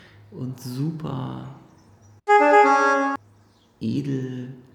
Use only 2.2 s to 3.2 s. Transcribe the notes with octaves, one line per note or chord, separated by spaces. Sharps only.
G#4
D4
G#4
C#4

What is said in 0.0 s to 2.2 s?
und super